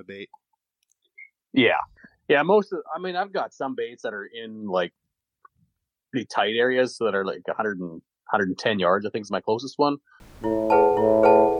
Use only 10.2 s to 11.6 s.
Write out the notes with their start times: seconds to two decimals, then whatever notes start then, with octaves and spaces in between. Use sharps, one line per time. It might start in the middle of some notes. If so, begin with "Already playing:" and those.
10.44 A2 E4
10.70 G#4 B4 F#5 A5
10.97 A2 E4
11.23 G#4 B4 F#5 A5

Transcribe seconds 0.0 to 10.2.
the bait? Yeah, yeah. Most of, I mean, I've got some baits that are in like pretty tight areas that are like 100 and, 110 yards. I think is my closest one,